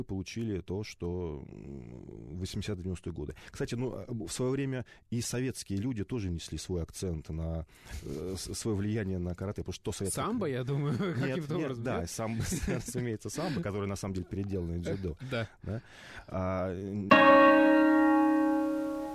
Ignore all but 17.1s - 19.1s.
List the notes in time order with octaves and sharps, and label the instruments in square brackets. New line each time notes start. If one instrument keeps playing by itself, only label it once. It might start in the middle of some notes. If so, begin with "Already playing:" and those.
[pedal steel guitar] C#4 D#4 C#5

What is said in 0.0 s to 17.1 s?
получили то, что 80-90-е годы. Кстати, ну, а, в свое время и советские люди тоже несли свой акцент на э, свое влияние на карате, потому что то советское... Самбо, я думаю, нет, образом, да, самбо, разумеется, самбо, который на самом деле переделанный дзюдо. Да. А,